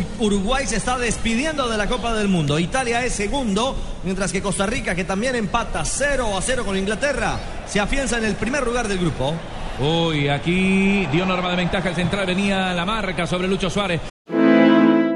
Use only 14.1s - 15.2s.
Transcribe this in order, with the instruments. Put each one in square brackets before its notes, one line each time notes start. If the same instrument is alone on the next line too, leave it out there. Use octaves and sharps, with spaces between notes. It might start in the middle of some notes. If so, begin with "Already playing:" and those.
[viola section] E3 A3 C4 D#4 E4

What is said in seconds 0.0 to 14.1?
Uruguay se está despidiendo de la Copa del Mundo. Italia es segundo, mientras que Costa Rica, que también empata 0 a 0 con Inglaterra, se afianza en el primer lugar del grupo. Uy, aquí dio norma de ventaja el central. Venía la marca sobre Lucho Suárez.